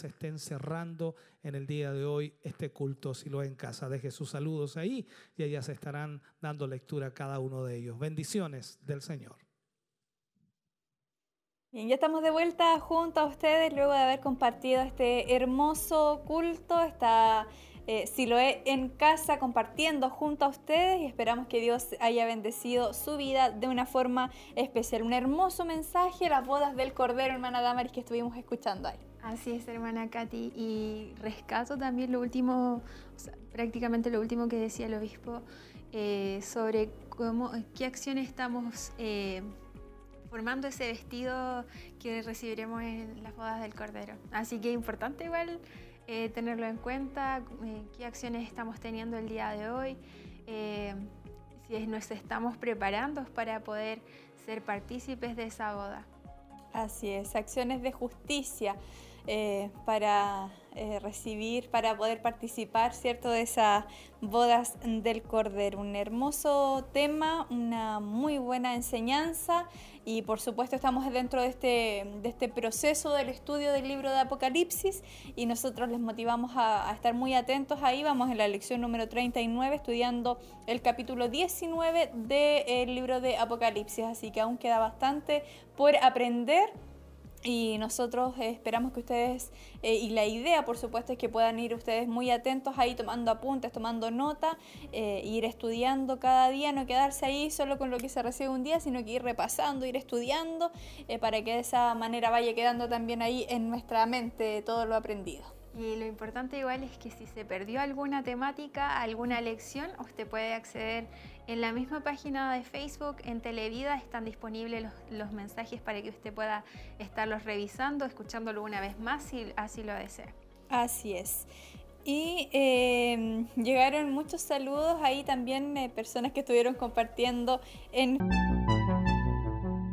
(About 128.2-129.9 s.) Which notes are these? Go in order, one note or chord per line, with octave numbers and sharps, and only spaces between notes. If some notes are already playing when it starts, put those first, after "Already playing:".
Already playing: A2 F#3 G5
B1 A5
B1
A2 B5
F#3
B1 A5
B1
A2
F#3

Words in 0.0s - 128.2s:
estén cerrando en el día de hoy este culto, si lo en casa. Deje sus saludos ahí y ellas estarán dando lectura a cada uno de ellos. Bendiciones del Señor. Bien, ya estamos de vuelta junto a ustedes luego de haber compartido este hermoso culto, esta eh, Siloé en casa compartiendo junto a ustedes y esperamos que Dios haya bendecido su vida de una forma especial. Un hermoso mensaje, las bodas del Cordero, hermana Damaris, que estuvimos escuchando ahí. Así es, hermana Katy. Y rescato también lo último, o prácticamente lo último que decía el obispo eh, sobre qué acciones estamos eh, formando ese vestido que recibiremos en las bodas del Cordero. Así que importante igual eh, tenerlo en cuenta, eh, qué acciones estamos teniendo el día de hoy, eh, si nos estamos preparando para poder ser partícipes de esa boda. Así es, acciones de justicia eh, para eh, recibir, para poder participar, ¿cierto?, de esas bodas del Cordero. Un hermoso tema, una muy buena enseñanza y por supuesto estamos dentro de este, de este proceso del estudio del libro de Apocalipsis y nosotros les motivamos a, estar muy atentos ahí. Vamos en la lección número 39 estudiando el capítulo 19 del libro de Apocalipsis, así que aún queda bastante por aprender y nosotros eh, esperamos que ustedes, eh, y la idea por supuesto es que puedan ir ustedes muy atentos ahí tomando apuntes, tomando nota, eh, ir estudiando cada día, no quedarse ahí solo con lo que se recibe un día, sino que ir repasando, ir estudiando, para que de esa manera vaya quedando también ahí en nuestra mente todo lo aprendido. Y lo importante igual es que si se perdió alguna temática, alguna lección, usted puede acceder en la misma página de Facebook, en Televida, están disponibles los, mensajes para que usted pueda estarlos revisando, escuchándolo una vez más si así lo desea. Así es. Y eh, llegaron muchos saludos ahí también, eh, personas que estuvieron compartiendo en